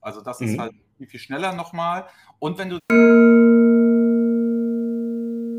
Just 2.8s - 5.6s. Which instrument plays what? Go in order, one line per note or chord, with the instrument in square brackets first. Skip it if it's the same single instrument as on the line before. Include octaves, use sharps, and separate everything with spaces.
[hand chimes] A#3 A#4 F6 C#7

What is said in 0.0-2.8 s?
Also das mhm. ist halt viel, viel schneller nochmal. Und wenn du